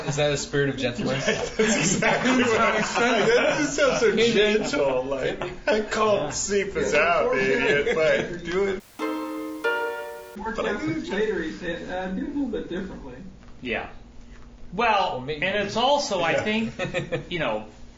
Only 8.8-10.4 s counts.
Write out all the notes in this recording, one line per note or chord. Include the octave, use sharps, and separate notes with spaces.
D#4 A4 C5
F#4 A#4 D5 A#5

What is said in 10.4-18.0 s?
Four But I chapters later, he said, uh, do it a little bit differently. Yeah. Well, Well, maybe- and it's also, I think, you know,